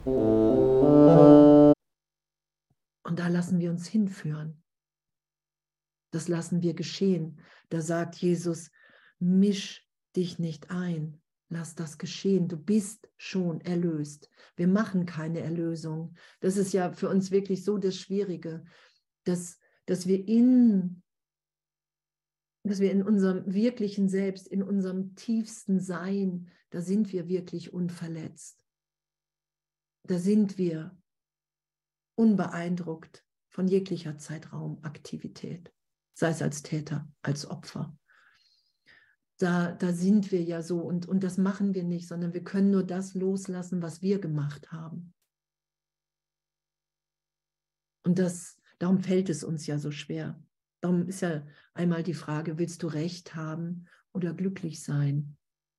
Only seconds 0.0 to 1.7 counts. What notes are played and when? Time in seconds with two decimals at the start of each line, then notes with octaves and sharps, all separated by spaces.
0.06 C3
0.17 A2
0.50 C3
0.82 D3
1.07 E3
1.15 D3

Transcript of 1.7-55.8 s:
Und da lassen wir uns hinführen. Das lassen wir geschehen. Da sagt Jesus, misch dich nicht ein. Lass das geschehen. Du bist schon erlöst. Wir machen keine Erlösung. Das ist ja für uns wirklich so das Schwierige, dass, dass wir in dass wir in unserem wirklichen Selbst, in unserem tiefsten Sein, da sind wir wirklich unverletzt. Da sind wir unbeeindruckt von jeglicher Zeitraumaktivität, sei es als Täter, als Opfer. Da, da sind wir ja so und, und das machen wir nicht, sondern wir können nur das loslassen, was wir gemacht haben. Und das, darum fällt es uns ja so schwer. Darum ist ja einmal die Frage, willst du Recht haben oder glücklich sein?